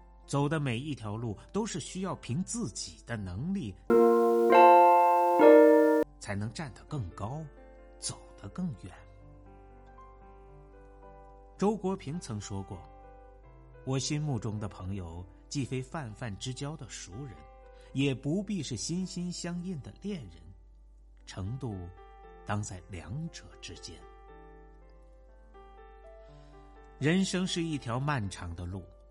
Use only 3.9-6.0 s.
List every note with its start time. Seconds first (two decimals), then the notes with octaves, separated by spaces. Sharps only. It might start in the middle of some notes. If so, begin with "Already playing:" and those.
Already playing: A#3 F4 A#4
4.50 F4 C5 F5 A5
5.39 D#4 A#4 D5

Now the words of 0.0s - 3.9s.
走的每一条路都是需要凭自己的能力